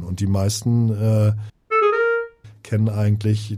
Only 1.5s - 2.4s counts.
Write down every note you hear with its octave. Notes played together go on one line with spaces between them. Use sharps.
A4
G#4
A#4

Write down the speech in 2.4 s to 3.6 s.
kennen eigentlich